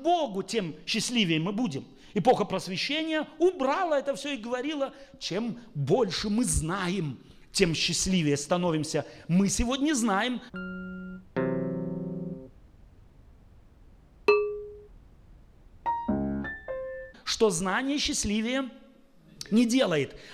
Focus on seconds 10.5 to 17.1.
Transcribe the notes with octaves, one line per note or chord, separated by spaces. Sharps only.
F#3 F6
C3 E3 F#3
G#4
A#5
C#2
A6
C5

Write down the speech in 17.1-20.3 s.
что знание счастливее не делает.